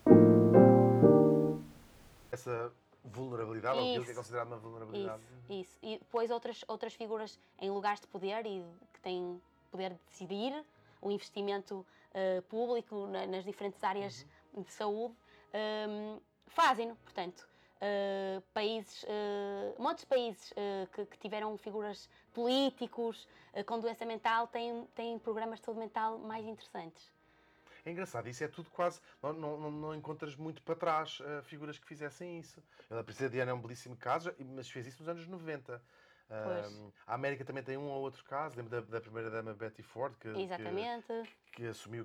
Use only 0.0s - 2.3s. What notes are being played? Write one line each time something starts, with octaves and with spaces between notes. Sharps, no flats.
A2 F3 A#3 D#4
A#2 G3 C4 F4 C5
D#3 A#3 D4 G4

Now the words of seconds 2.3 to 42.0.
essa vulnerabilidade, ou aquilo que é Isso. considerado uma vulnerabilidade. Isso, isso. E depois outras, outras figuras em lugares de poder e que têm poder de decidir o investimento eh, público na- nas diferentes áreas de saúde ehm, fazem-no. Portanto, eh, países, eh, muitos países eh, que, que tiveram figuras políticos com doença mental têm, têm programas de saúde mental mais interessantes. É engraçado, isso é tudo quase. Não, não, não- encontras muito para trás figuras que fizessem isso. A Princesa Diana é um belíssimo caso, mas fez isso nos anos 90. Um, a América também tem um ou outro caso, lembro da, da primeira-dama Betty Ford, que, que- que assumiu